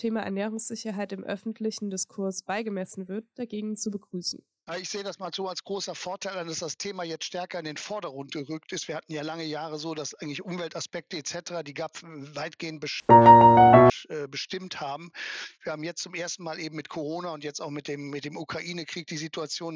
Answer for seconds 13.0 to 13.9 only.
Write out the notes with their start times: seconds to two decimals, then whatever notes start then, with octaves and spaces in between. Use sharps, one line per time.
13.09 A#2 A#5
13.26 A#5
13.41 A#5
13.57 F#5
13.73 B2 E5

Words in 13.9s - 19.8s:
äh, bestimmt haben. Wir haben jetzt zum ersten Mal eben mit Corona und jetzt auch mit dem, mit dem Ukraine-Krieg die Situation,